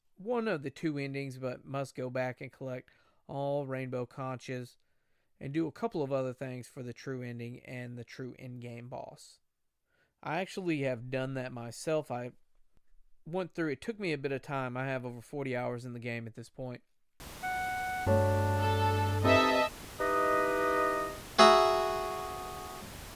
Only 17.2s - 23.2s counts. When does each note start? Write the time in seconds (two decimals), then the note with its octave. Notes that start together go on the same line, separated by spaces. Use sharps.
17.43 F#5
18.06 G2 A3 D4 F#4 C#5
18.58 A4
19.24 C4 D#4 G4 A4 B4 D#5 E5 A5
19.99 D#4 E4 G4 B4 D#5
21.39 F#4 G#4 E5 A#5 B5